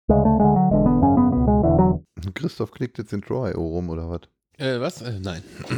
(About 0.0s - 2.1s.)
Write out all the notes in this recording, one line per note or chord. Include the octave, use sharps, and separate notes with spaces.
D2 C#3 G#3
A3
D2 D3 G#3
F#3
E1 E2 D3 G#3
B3
G#1 F#2 C#3 C#4
B3
C#2 B2 B3
G#3
E1 E2 D3 E3
F#3